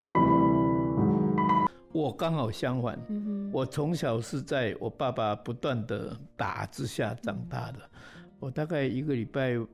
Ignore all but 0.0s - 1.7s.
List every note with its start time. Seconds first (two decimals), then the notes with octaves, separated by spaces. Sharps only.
0.15 D2 C3 E3 G3 B5
0.97 G#2 D#3 F#3
1.38 B5
1.49 B5